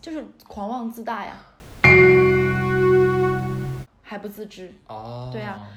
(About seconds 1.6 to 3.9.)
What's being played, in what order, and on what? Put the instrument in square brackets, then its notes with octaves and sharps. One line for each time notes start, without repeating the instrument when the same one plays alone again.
[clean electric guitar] C2 [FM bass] F2 [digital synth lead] F#4 [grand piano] C7 D7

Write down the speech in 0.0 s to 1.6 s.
就是狂妄自大呀。